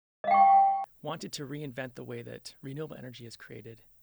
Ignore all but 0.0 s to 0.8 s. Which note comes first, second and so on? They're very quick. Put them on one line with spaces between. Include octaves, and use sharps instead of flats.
D#5 F5 G5 C#6